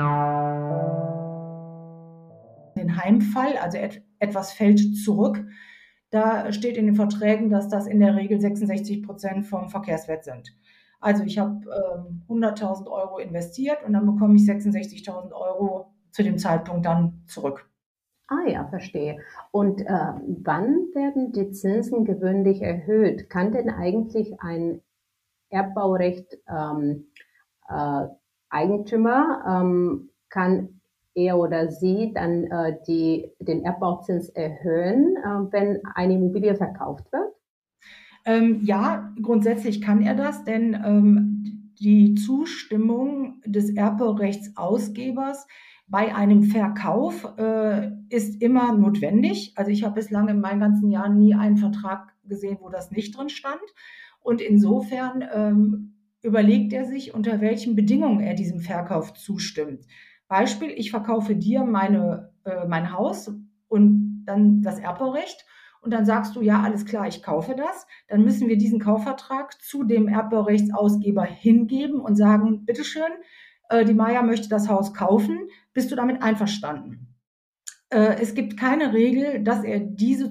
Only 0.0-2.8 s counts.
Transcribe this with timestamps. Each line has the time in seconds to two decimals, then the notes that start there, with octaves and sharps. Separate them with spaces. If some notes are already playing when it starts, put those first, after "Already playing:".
Already playing: D3
0.70 E3
2.30 A2
2.42 A#2
2.56 D3